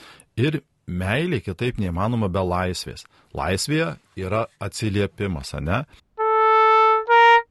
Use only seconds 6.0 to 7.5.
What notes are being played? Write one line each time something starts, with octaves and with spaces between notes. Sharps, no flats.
A4
A#4